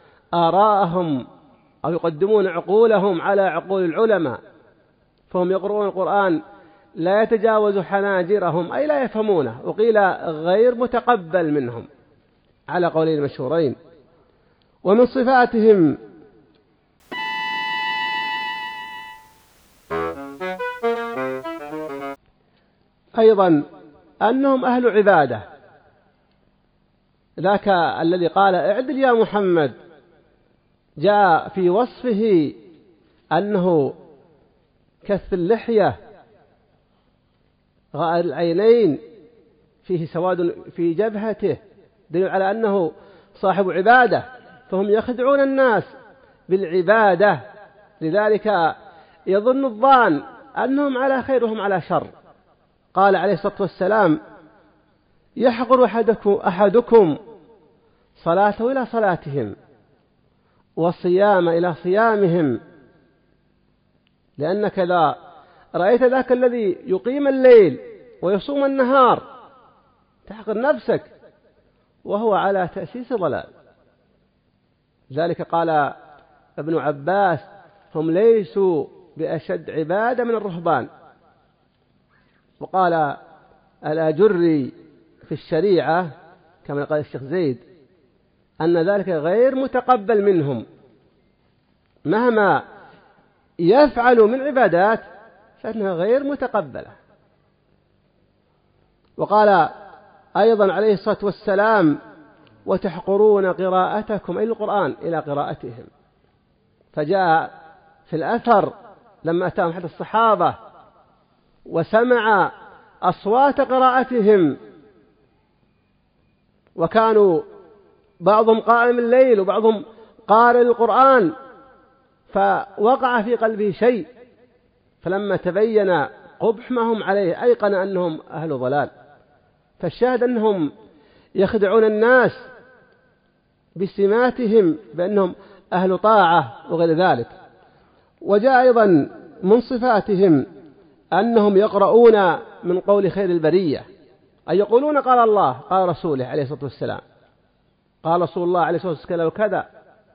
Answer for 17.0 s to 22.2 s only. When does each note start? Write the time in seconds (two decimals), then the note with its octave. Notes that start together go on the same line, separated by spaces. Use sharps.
17.13 A5 B5
19.91 E2
20.15 C#3
20.40 F#3
20.59 B4
20.83 A#3
20.95 A#3
21.15 C3
21.44 E4
21.59 D3
21.70 D#3
21.88 C#3
22.00 C#3